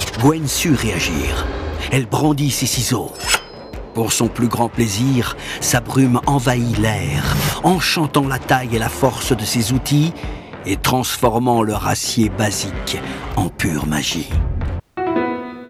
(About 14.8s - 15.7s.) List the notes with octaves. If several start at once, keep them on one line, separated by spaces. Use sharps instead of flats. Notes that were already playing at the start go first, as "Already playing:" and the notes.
F#4
E4
B3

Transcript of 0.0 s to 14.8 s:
Gwen sut réagir. Elle brandit ses ciseaux. Pour son plus grand plaisir, sa brume envahit l'air, enchantant la taille et la force de ses outils et transformant leur acier basique en pure magie.